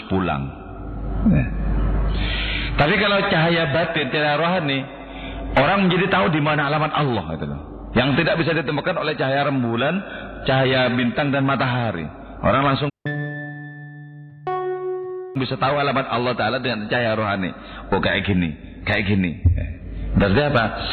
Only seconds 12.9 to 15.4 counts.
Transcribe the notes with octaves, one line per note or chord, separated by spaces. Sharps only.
D3 A6
F#4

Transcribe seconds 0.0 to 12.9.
pulang. Ya. tapi kalau cahaya batin cahaya rohani orang menjadi tahu di mana alamat Allah itu loh. Yang tidak bisa ditemukan oleh cahaya rembulan cahaya bintang dan matahari. Orang langsung